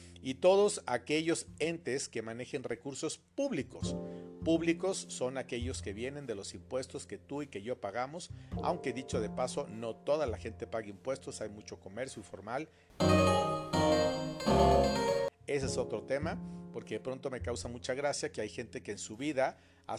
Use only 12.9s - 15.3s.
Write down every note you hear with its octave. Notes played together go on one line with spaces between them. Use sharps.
F#2 D#3 C5
D#5
C#5
G#4
F2 D#3 A#4
C5
C5
C#2 C3 F3 C#5
C#5
C#5
C5
A#4
C#5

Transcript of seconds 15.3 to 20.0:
ese es otro tema, porque de pronto me causa mucha gracia que hay gente que en su vida ha